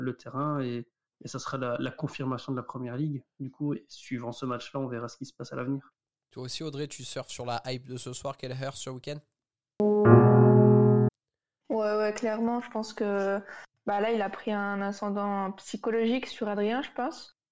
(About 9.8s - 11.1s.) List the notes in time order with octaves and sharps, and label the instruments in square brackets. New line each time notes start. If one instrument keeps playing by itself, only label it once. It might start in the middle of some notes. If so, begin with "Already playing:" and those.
Already playing: [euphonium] G#3
[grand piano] A#2
B2